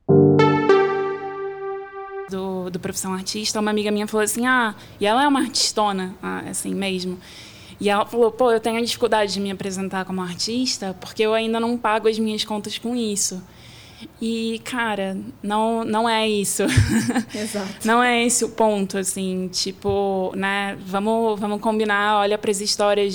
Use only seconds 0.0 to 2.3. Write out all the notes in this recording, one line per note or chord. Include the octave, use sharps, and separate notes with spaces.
G2 D3 G3 A#3
A4
G4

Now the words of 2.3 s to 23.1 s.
do, do Profissão Artista, uma amiga minha falou assim, ah, e ela é uma artistona, ah, assim mesmo. E ela falou, pô, eu tenho dificuldade de me apresentar como artista porque eu ainda não pago as minhas contas com isso. E, cara, não, não é isso. Exato. não é esse o ponto, assim, tipo, né, vamos, vamos combinar, olha para as histórias